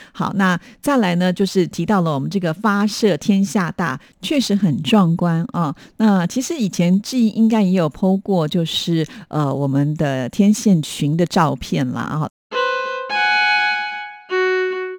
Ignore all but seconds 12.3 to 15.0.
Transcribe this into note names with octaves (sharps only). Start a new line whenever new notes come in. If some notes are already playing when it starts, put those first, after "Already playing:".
B4 C5
F#5 G#5
F#4